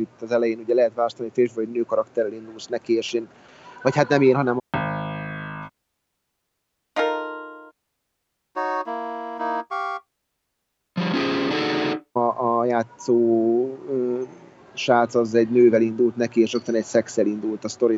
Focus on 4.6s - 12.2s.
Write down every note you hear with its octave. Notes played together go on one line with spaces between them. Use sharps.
G#1
D#4 F4 A4 A#4
D#4 F#4 C#5
A#3 E4
A#3 D#4 E4
G4 F5 C#6
F3 G3
C#4 F4 G4 G#4 C5
D4 D#4 F#4 G#4 A4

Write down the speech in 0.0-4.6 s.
itt az elején ugye lehet választani, férfi vagy nő karakterrel indulsz neki, és én, vagy hát nem én, hanem